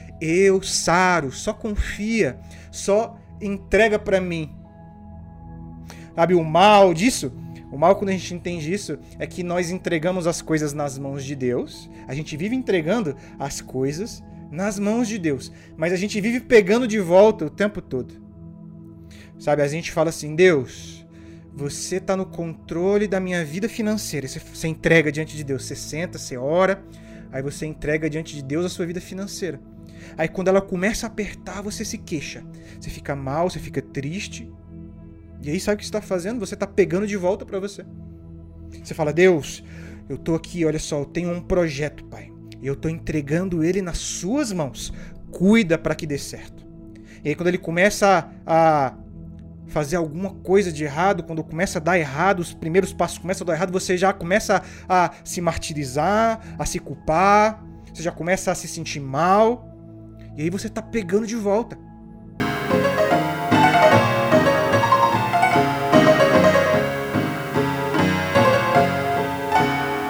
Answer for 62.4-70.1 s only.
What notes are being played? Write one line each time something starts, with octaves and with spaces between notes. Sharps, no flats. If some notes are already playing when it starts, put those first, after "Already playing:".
Already playing: C#2 C3 D#3
F#2 C#3 C5
C#5
D#5
F2 D#3 F5
C2 C3 D#3 A5
F#5
F5
D#5
C2 A#2 C#5
F2 C3 D#3 D#5
C#5
C2 A#2 C#5
A#5
C6
A#5
C2 A#2 A5
F5
F#5
D#2 C#3 F5
C#2 C3 D#3 D#5
D#5
C#5
F#2 D#3 C5
D#5
C#5
C#2 C#3
C#2 C3 D#3
F2 C#3
F#2 D#3
C2 A#2 C#5
C5
C#5
F#2 C#3 F5
F2 C#3
A5
D#2 C#3 F#5